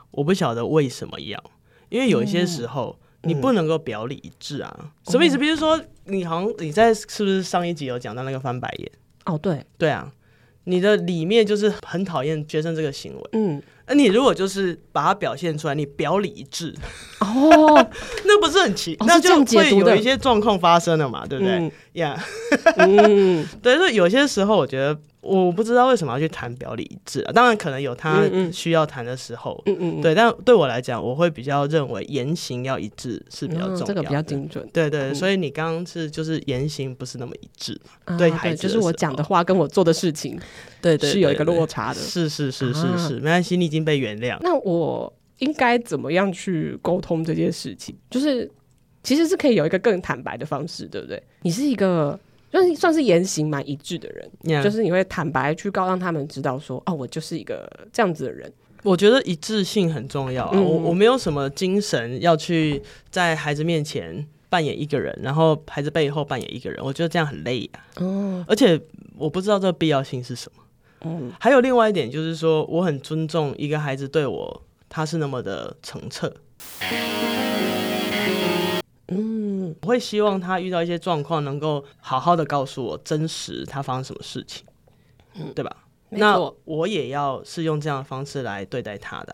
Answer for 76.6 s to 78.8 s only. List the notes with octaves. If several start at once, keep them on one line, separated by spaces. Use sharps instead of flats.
F#2
G#2 A#3
G#3
A#3
C4
G#3
F#3
G#3
G#2 G#3
A#2
G#2 F#3
F3
F3